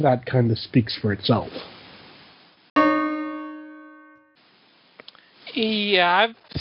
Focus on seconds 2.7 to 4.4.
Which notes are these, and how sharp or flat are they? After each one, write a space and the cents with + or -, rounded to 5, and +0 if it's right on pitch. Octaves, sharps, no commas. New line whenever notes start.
D#4 -30 C#5 +0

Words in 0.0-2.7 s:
that kind of speaks for itself.